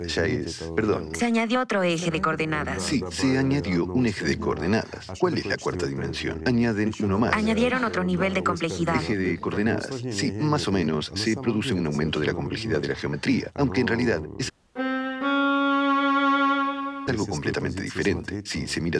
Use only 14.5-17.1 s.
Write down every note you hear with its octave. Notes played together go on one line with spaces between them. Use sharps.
C4
C#4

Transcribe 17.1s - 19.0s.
algo completamente diferente. Si se mira